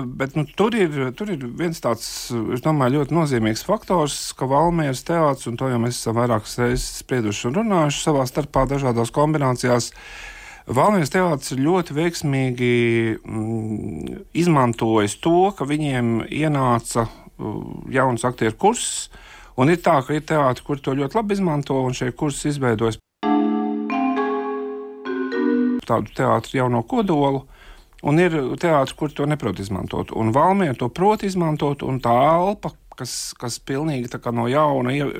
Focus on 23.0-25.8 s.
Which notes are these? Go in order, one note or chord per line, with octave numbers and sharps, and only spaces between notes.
A3 D4 E4 G#4 F5 F#5
C4 F5 G5
G#4 G5 G#5 C#6
C4 F#4 G4
B3 D4 F#4 A#4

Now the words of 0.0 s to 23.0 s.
bet nu, tur, ir, tur ir viens tāds, es domāju, ļoti nozīmīgs faktors, ka Valmieras teātris, un to jau mēs esam vairākas reizes sprieduši un runājuši savā starpā dažādās kombinācijās. Valmieras teātris ļoti veiksmīgi mm, izmantojis to, ka viņiem ienāca uh, jauns aktieru kurss. Un ir tā, ka ir teātris, kur to ļoti labi izmanto, un šie kursi izveidojas